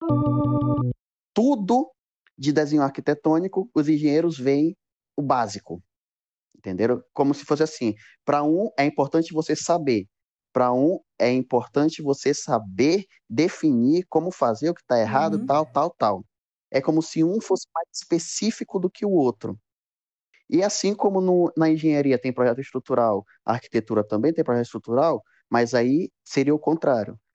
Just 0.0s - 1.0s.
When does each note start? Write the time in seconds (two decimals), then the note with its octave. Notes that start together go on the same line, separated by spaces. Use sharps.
0.01 E4
0.09 B2 D4
0.26 B2
0.44 B2
0.61 B2
0.77 B2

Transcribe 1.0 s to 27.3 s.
tudo de desenho arquitetônico, os engenheiros veem o básico. Entenderam? Como se fosse assim. Para um, é importante você saber. Para um, é importante você saber definir como fazer o que está errado, uhum. tal, tal, tal. É como se um fosse mais específico do que o outro. E assim como no, na engenharia tem projeto estrutural, a arquitetura também tem projeto estrutural, mas aí seria o contrário.